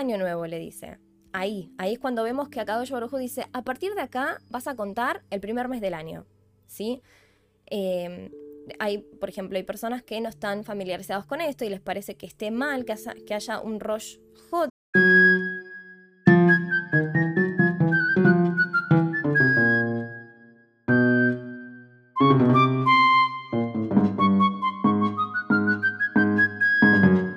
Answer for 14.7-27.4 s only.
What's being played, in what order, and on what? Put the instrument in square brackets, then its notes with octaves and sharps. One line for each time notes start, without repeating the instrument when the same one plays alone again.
[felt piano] F#3 [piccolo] G#6
[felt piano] F3 [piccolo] A6
[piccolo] G#6
G6
[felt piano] D#3 [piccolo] G#6
[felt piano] E3 [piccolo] A#6
[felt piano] F#3 [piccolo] A6
[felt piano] F3 [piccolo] G#6
[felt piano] E3
[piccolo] G6
F#6
G6
[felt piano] F#3
[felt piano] F3 [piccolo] F#6
[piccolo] F#6
F6
[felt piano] E3
[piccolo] A6
[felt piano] D3
[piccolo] G#6
[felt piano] C3
A#2
[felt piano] B2 [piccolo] G6
[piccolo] C6
[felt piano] C#3 [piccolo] C#6
[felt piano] C3
B2
[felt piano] C3 [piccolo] D6
[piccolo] C6
[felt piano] A#2
A2
G2
G#2
[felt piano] G2 [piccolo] C#6
[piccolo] C#6
C6
[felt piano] G#2 [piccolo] C#6
[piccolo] C#6
D#6
F#6
[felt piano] G#2 [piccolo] F6
[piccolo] F#6
G6
G#6
[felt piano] G#2 [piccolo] G6
[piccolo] G#6
G#6
[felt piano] G#2
G2
F#2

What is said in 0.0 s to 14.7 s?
año nuevo, le dice. Ahí, ahí es cuando vemos que Akadosh Baruj dice, a partir de acá vas a contar el primer mes del año. ¿Sí? Eh, hay, por ejemplo, hay personas que no están familiarizados con esto y les parece que esté mal que haya, un Rosh Hod,